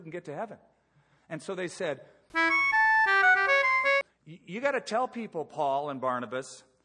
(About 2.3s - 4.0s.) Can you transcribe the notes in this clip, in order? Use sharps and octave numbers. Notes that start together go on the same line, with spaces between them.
E4
C#6
A5
G4
F#5
G4
C#5
C6
C#5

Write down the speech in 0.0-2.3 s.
can get to heaven. And so they said,